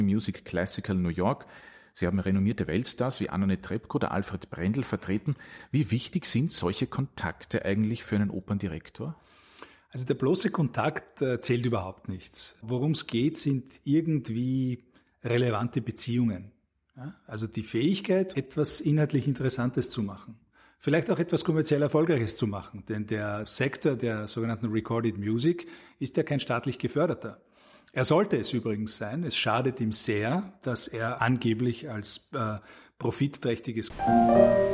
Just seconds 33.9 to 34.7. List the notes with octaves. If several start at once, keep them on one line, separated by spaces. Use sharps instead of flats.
G5
A#2 F5
D5
G3 D#5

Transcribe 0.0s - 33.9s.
Music Classical New York. Sie haben renommierte Weltstars wie Annette Trebko oder Alfred Brendel vertreten. Wie wichtig sind solche Kontakte eigentlich für einen Operndirektor? Also der bloße Kontakt äh, zählt überhaupt nichts. Worum es geht, sind irgendwie relevante Beziehungen. Also die Fähigkeit, etwas inhaltlich Interessantes zu machen. Vielleicht auch etwas kommerziell Erfolgreiches zu machen, denn der Sektor der sogenannten Recorded Music ist ja kein staatlich geförderter. Er sollte es übrigens sein. Es schadet ihm sehr, dass er angeblich als äh, profitträchtiges